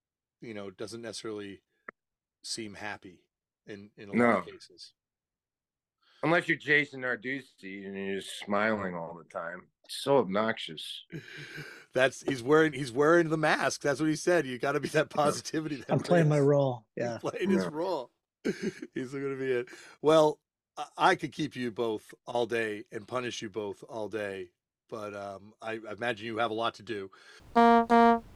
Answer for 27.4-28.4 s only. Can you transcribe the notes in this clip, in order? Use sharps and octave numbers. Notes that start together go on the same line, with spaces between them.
A#3
A#3